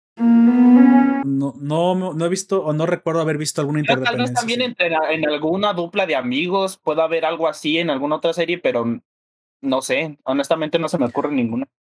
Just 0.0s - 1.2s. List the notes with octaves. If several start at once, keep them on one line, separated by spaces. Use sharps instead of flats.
A#3
B3
C#4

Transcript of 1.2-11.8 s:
No, no, no he visto o no recuerdo haber visto alguna interdependencia. Tal vez también entre, en alguna dupla de amigos pueda haber algo así en alguna otra serie, pero no sé, honestamente no se me ocurre ninguna.